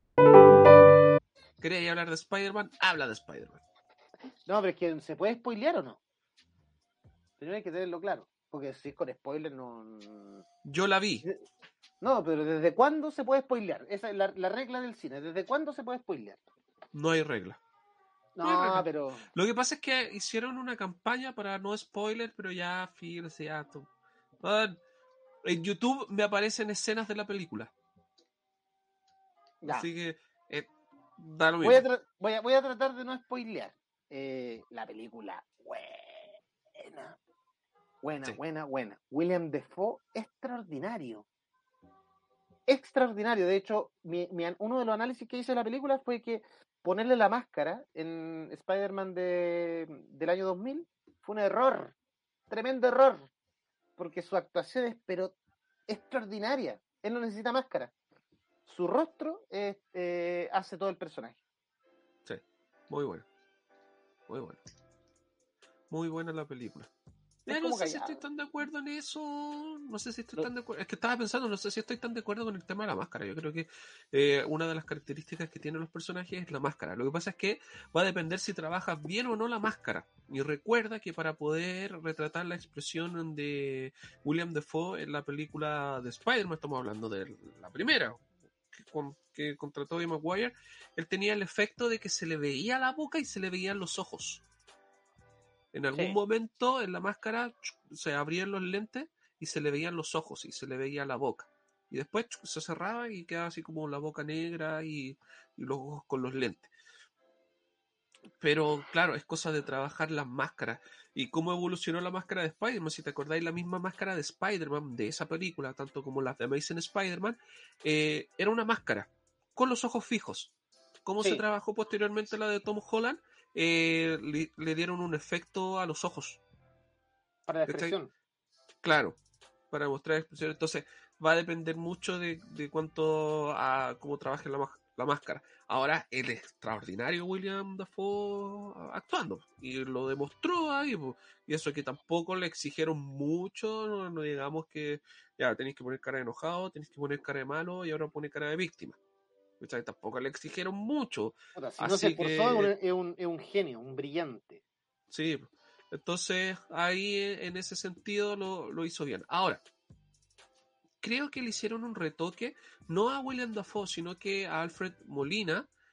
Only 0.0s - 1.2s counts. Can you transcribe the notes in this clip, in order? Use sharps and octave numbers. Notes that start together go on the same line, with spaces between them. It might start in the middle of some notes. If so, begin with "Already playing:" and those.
D3 B4
A4
G2 G4 B4
G2
D3 B4 D5
D3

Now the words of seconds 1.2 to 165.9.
¿Queréis hablar de Spider-Man? Habla de Spider-Man. No, pero es que ¿se puede spoilear o no? Primero hay que tenerlo claro. Porque si es con spoiler no. Yo la vi. No, pero ¿desde cuándo se puede spoilear? Esa es la, la regla del cine. ¿Desde cuándo se puede spoilear? No hay regla. No, No hay regla. pero. Lo que pasa es que hicieron una campaña para no spoiler, pero ya, fíjense, ya. Ah, En YouTube me aparecen escenas de la película. Ya. Así que eh, da lo Voy, a mismo. voy, a, voy a tratar de no spoilear. Eh, la película, buena. Buena, Sí. buena, buena. William Defoe, extraordinario. Extraordinario. De hecho, mi- mi- uno de los análisis que hice de la película fue que ponerle la máscara en Spider-Man de, del año 2000 fue un error. Tremendo error. Porque su actuación es, pero, extraordinaria. Él no necesita máscara. Su rostro eh, hace todo el personaje. Sí, muy bueno. Muy bueno. Muy buena la película. No sé si estoy tan de acuerdo en eso. No sé si estoy tan de acuerdo. Es que estaba pensando, no sé si estoy tan de acuerdo con el tema de la máscara. Yo creo que eh, una de las características que tienen los personajes es la máscara. Lo que pasa es que va a depender si trabajas bien o no la máscara. Y recuerda que para poder retratar la expresión de William Defoe en la película de Spider-Man, estamos hablando de la primera, que, con, que contra Tobey Maguire, él tenía el efecto de que se le veía la boca y se le veían los ojos. En algún Sí. momento en la máscara se abrían los lentes y se le veían los ojos y se le veía la boca. Y después se cerraba y quedaba así como la boca negra y, y los ojos con los lentes. Pero claro, es cosa de trabajar las máscaras. ¿Y cómo evolucionó la máscara de Spider-Man? Si te acordáis, la misma máscara de Spider-Man, de esa película, tanto como la de Amazing Spider-Man, eh, era una máscara con los ojos fijos. ¿Cómo Sí. se trabajó posteriormente la de Tom Holland? Eh, le, le dieron un efecto a los ojos. Para la expresión. Claro, para mostrar expresiones. Entonces, va a depender mucho de, de cuánto a cómo trabaje la, la máscara. Ahora, el extraordinario William Dafoe actuando. Y lo demostró ahí. po. Y eso que tampoco le exigieron mucho. No, no digamos que ya tenéis que poner cara de enojado, tenéis que poner cara de malo y ahora pone cara de víctima. ¿Cachai? Tampoco le exigieron mucho. Si no Así se esforzó, que- es un, es un- genio, un brillante. Sí, entonces ahí en ese sentido lo, lo hizo bien. Ahora, creo que le hicieron un retoque, no a William Dafoe, sino que a Alfred Molina,